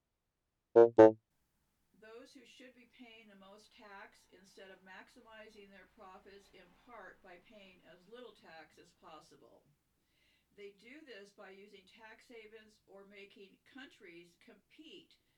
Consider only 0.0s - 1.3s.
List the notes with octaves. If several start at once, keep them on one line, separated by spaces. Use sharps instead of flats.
A#2
A2